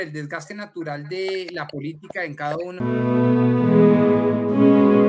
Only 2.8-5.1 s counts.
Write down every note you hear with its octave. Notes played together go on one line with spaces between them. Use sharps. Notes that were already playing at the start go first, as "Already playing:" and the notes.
Already playing: B2 A3 B3
A2 E3 G#3
B2 G#3 C#4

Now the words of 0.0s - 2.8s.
el desgaste natural de la política en cada uno